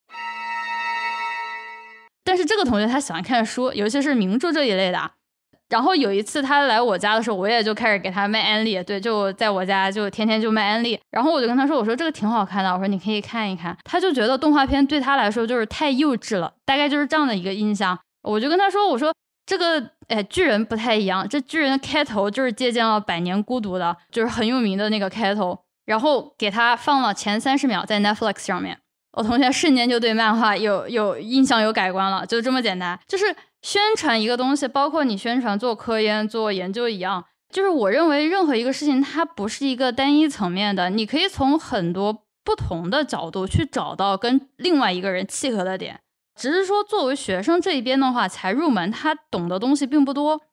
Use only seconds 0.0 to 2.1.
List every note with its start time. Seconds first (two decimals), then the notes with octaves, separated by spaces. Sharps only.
0.13 A3 A#5 E6 B6 C#7